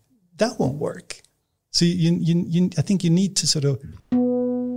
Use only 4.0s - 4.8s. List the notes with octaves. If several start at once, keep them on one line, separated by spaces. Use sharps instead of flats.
B3